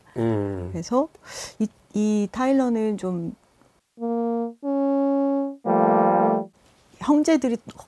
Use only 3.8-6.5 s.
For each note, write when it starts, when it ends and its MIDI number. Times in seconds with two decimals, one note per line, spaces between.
4.00 4.48 58
4.65 5.52 61
5.66 6.43 53
5.66 6.43 55
5.66 6.09 57
5.66 6.43 58
6.19 6.39 57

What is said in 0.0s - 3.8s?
음. 그래서 이, 이 타일러는 좀